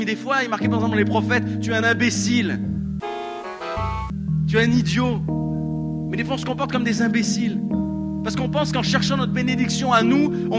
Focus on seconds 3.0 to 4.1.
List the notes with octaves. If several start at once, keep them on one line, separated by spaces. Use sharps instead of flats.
E2 A3 F4 G#4
F#3 G#3
F3 G4 G#4 B4 E5
C2 F#2 A5 C#6